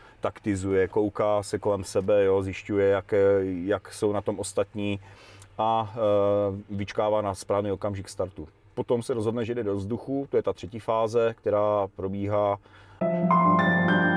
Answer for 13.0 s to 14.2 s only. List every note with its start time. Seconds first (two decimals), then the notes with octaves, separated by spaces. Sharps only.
13.01 F3 E5
13.22 F3
13.31 C6
13.44 G2
13.59 A6
13.66 F3
13.88 G2 G6